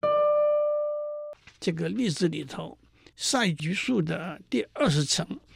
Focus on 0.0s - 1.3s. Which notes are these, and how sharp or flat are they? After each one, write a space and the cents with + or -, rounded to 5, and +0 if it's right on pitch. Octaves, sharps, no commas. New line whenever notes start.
D5 +20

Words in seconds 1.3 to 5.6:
这个例子里头，赛局数的第二十层。